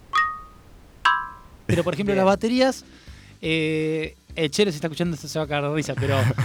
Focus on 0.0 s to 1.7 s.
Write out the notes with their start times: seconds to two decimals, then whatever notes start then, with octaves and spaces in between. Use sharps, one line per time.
0.13 C#6 D#6 A#6
1.05 B5 C6 D6 E6 G6 G#6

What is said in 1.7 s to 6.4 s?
pero por ejemplo Bien. las baterías, eh, el Chelo si está escuchando esto se va a cagar de risa, pero